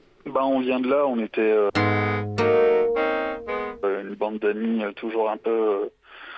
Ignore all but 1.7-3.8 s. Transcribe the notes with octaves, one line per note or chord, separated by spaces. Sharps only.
G#2 G#3 A3 B3 C6
F#3 A3 A#3 D#4
C4 C#4 D#4
G#3 B3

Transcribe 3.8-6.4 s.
une bande d'amis toujours un peu